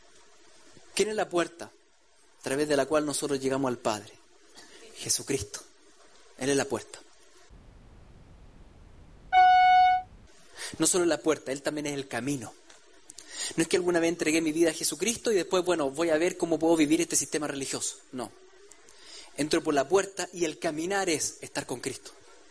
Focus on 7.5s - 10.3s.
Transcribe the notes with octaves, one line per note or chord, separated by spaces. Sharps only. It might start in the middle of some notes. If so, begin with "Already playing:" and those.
F#5